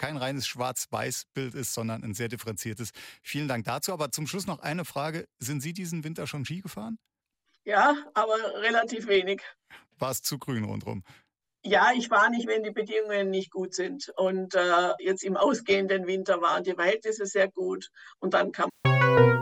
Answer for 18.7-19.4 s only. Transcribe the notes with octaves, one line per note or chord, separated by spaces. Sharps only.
C3 C#5
C3 B4
B2 A#4